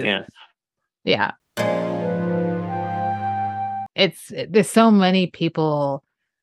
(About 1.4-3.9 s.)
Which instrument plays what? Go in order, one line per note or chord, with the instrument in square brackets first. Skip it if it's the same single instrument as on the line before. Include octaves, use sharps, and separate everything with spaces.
[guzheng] A#2 G#3 [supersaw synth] F3 [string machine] C#4
[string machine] G#2 [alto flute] B4
[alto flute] G5